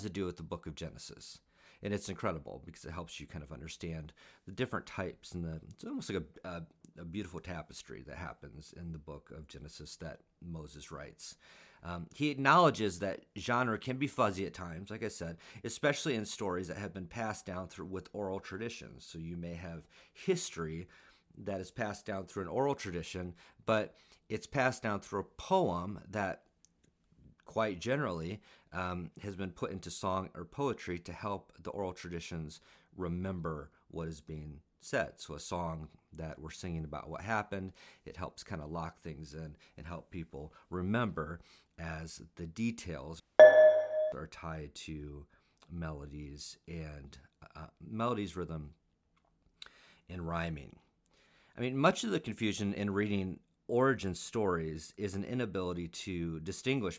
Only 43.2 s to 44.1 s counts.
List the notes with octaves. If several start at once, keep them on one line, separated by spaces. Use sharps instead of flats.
D#5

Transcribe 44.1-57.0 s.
are tied to melodies and uh, melodies, rhythm, and rhyming. I mean, much of the confusion in reading origin stories is an inability to distinguish